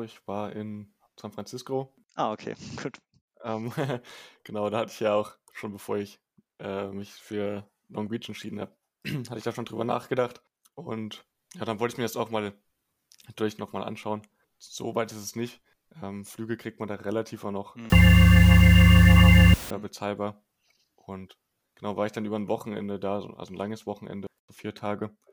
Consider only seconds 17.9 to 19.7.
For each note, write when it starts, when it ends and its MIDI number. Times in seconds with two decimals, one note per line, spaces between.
17.92 19.54 37
17.92 19.54 43
17.92 19.54 53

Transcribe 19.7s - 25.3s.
äh, bezahlbar. Und genau, war ich dann über ein Wochenende da, also ein langes Wochenende, so vier Tage.